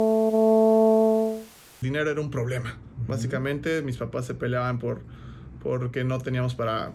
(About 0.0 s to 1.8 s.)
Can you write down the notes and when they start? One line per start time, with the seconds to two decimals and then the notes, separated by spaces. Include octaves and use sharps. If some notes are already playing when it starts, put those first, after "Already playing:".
Already playing: A3
0.32 A3